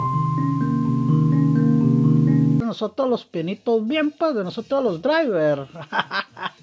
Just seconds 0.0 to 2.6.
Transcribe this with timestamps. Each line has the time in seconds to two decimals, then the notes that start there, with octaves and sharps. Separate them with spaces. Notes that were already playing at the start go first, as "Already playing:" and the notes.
Already playing: C3 C6
0.13 D#3
0.38 C#4
0.61 A#3
0.85 C3
1.08 D#3
1.32 C#4
1.56 A#3
1.81 C3
2.04 D#3
2.27 C#4